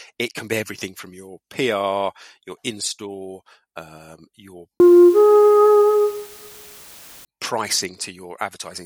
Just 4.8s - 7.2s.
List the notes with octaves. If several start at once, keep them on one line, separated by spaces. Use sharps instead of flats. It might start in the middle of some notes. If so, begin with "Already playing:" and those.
Already playing: F4
G#4